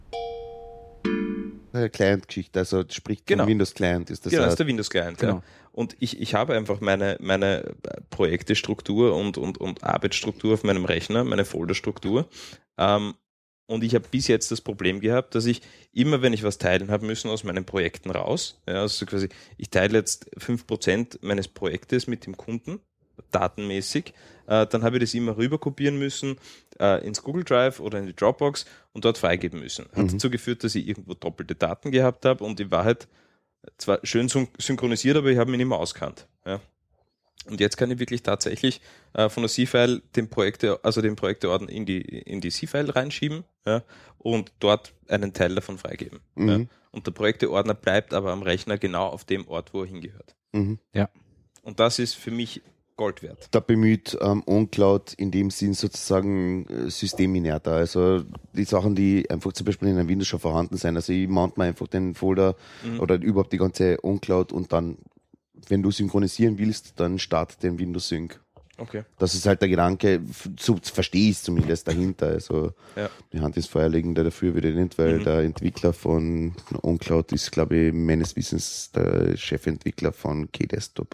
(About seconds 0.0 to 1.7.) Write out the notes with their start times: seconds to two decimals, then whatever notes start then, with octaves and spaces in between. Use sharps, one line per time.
0.13 A#4 F5 G5
1.05 G3 G#3 A#3 D4 F4 A4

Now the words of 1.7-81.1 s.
eine Client-Geschichte, also sprich Genau. Windows-Client ist das. genau, das ist der Windows Client. Genau. Ja. Und ich, ich habe einfach meine, meine Projektestruktur und, und, und Arbeitsstruktur auf meinem Rechner, meine Folderstruktur. Ähm, und ich habe bis jetzt das Problem gehabt, dass ich immer, wenn ich was teilen habe müssen, aus meinen Projekten raus, ja, also quasi, ich teile jetzt fünf Prozent meines Projektes mit dem Kunden, datenmäßig, äh, dann habe ich das immer rüber kopieren müssen äh, ins Google Drive oder in die Dropbox und dort freigeben müssen. Hat Mhm. dazu geführt, dass ich irgendwo doppelte Daten gehabt habe und in Wahrheit zwar schön syn- synchronisiert, aber ich habe mich nicht mehr auskannt. Ja. Und jetzt kann ich wirklich tatsächlich äh, von der C-File den Projekte, also den Projekteordner in die, in die C-File reinschieben ja, und dort einen Teil davon freigeben. Mhm. Ja. Und der Projekteordner bleibt aber am Rechner genau auf dem Ort, wo er hingehört. Mhm. Und das ist für mich Gold wert. Da bemüht ähm, OnCloud in dem Sinn sozusagen äh, systeminerter. Also die Sachen, die einfach zum Beispiel in einem Windows schon vorhanden sind. Also ich mount mir einfach den Folder Mhm. oder überhaupt die ganze OnCloud und dann, wenn du synchronisieren willst, dann start den Windows Sync. Okay. Das ist halt der Gedanke, so verstehe ich es zumindest dahinter. Also Ja. die Hand ins Feuer legen da dafür wieder nicht, weil Mhm. der Entwickler von OnCloud ist, glaube ich, meines Wissens der Chefentwickler von K-Desktop.